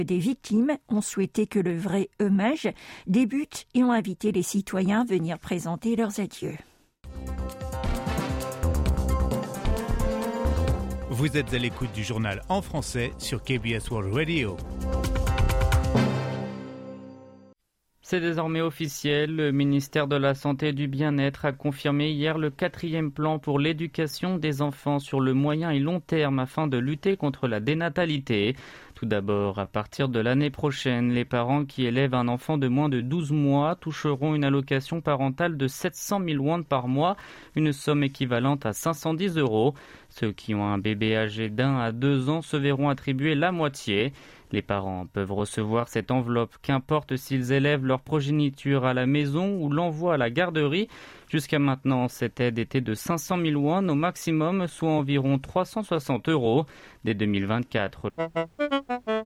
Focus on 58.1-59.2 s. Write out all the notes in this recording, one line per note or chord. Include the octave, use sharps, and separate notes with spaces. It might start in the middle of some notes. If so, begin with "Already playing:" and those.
E3
E3
D4
C#4
B3
A3